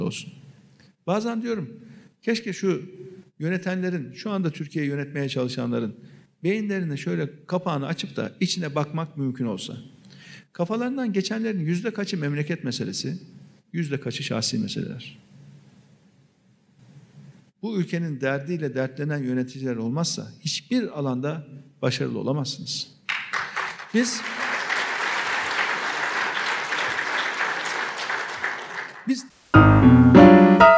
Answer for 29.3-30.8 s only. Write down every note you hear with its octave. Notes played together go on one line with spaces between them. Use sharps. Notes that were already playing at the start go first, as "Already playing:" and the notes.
G#1 D#4 D#6 F6
F2 B2
F#3 G3 D4 F4
E5 A#5 D#6 F6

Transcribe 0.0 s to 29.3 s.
olsun. Bazen diyorum keşke şu yönetenlerin, şu anda Türkiye'yi yönetmeye çalışanların beyinlerini şöyle kapağını açıp da içine bakmak mümkün olsa. Kafalarından geçenlerin yüzde kaçı memleket meselesi, yüzde kaçı şahsi meseleler. Bu ülkenin derdiyle dertlenen yöneticiler olmazsa hiçbir alanda başarılı olamazsınız. Biz Biz